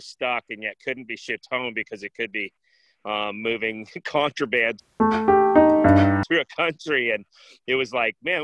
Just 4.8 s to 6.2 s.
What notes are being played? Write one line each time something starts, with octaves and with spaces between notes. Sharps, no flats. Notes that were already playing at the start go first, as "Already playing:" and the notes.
A3
G4
D#4
G2